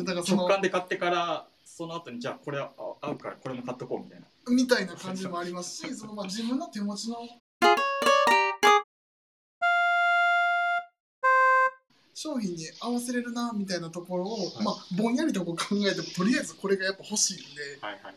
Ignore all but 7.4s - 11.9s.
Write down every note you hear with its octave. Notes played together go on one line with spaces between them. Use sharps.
F4 G#4
C#5
C#5 D5
G4 A#5
G#4 D6 D#6
F5
C5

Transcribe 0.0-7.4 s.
だからその直感で買ってから、その後に、じゃあこれあ合うからこれも買っとこうみたいな。みたいな感じもありますし、そのまあ自分の手持ちの